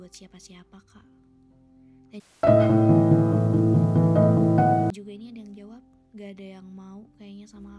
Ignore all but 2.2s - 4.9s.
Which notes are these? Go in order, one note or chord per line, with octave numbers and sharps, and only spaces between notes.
E5
A2 D#5
A2
E3
E3
A2
A2
E3
E3
A2 D#5
A2
E3 F#5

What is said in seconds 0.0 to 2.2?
buat siapa-siapa kak. Dan